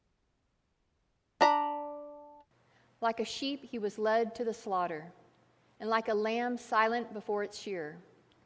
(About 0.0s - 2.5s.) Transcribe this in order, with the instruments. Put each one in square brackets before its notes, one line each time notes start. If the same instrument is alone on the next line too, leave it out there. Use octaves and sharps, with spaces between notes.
[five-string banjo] D4 A#5 B5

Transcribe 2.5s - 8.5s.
Like a sheep, he was led to the slaughter, and like a lamb silent before its shearer.